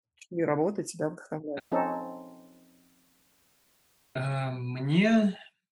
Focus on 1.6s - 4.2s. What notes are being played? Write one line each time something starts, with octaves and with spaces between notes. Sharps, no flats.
F3 C4 C#4 D#4 A4